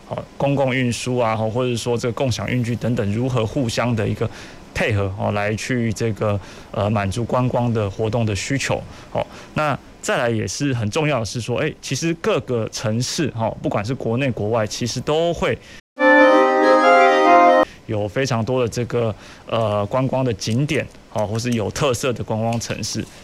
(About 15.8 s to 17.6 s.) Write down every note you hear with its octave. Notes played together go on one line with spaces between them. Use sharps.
C4 D4 D5
C4 D#4 D#5
G4
D#4
C4 G#4 G#5
C4
F5 F6
G4
D6
D#5 D#6
D#4
C4 F4 F5
C4
D#4 D#5